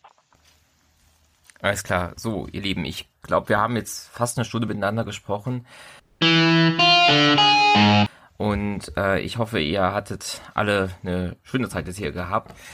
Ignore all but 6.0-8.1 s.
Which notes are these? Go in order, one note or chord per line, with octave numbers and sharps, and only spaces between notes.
E3
F4
D3
G#4
G#2